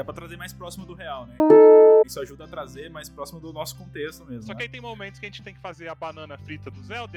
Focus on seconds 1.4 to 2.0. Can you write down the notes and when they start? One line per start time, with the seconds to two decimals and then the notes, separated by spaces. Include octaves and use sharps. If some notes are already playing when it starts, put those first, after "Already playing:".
Already playing: D#4
1.50 A4